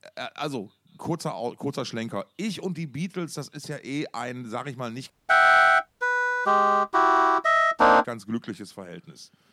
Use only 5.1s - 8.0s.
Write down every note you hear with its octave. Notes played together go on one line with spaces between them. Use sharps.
E5 F#5 G5
B4
G#3 G4
E4 F#4 G4
D#5 E5
A#3 C4 D4 D#4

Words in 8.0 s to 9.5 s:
ganz glückliches Verhältnis.